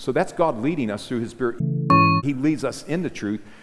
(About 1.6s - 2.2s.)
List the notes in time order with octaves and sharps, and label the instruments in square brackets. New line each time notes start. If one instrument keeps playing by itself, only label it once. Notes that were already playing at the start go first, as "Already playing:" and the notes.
Already playing: [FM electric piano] C#3 E3 A3
[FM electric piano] G#2 E3 G#3 C#4 [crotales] C#6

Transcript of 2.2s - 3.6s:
He leads us into truth.